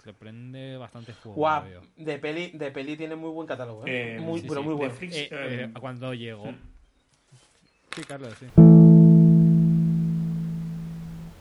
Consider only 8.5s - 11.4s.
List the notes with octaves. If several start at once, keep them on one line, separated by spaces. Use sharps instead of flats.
E3 A3